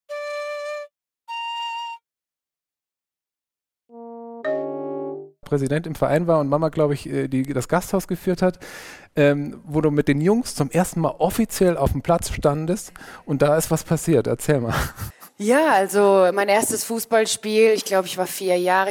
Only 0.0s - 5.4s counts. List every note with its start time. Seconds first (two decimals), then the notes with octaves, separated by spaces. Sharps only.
0.09 D5
1.28 A#5
3.91 A#3
4.45 D3 C#4 F4 G4 D#5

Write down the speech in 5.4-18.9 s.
Präsident im Verein war und Mama, glaube ich, äh, die, das Gasthaus geführt hat, ähm, wo du mit den Jungs zum ersten Mal offiziell auf dem Platz standest und da ist was passiert. Erzähl mal. Ja, also mein erstes Fußballspiel, ich glaube, ich war vier Jahre.